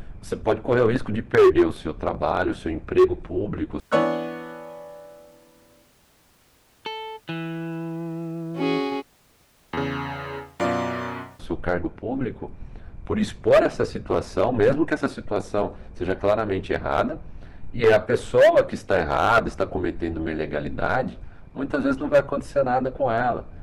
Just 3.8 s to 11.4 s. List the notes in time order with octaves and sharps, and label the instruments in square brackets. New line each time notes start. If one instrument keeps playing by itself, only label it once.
[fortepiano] E3 B3 D4 C#5 E6 F#6
[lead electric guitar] A4
E3
[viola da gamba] C#4 F#4 G#4
[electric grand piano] E2 C#3
[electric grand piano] F#2 B2 [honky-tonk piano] F4 D5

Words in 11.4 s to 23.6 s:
seu cargo público, por expor essa situação, mesmo que essa situação seja claramente errada, e a pessoa que está errada, está cometendo uma ilegalidade, muitas vezes não vai acontecer nada com ela.